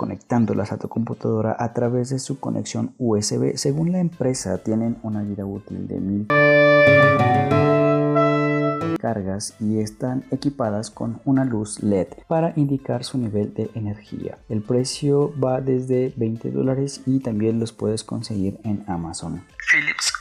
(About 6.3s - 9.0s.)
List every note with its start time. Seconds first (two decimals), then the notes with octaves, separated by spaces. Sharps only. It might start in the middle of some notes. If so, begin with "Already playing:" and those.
Already playing: D3 D5
6.87 C#3
7.02 C#3
7.19 B2
7.34 C#3
7.51 D3 E5
8.16 E5
8.81 E3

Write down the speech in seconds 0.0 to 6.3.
conectándolas a tu computadora a través de su conexión USB. Según la empresa, tienen una vida útil de mil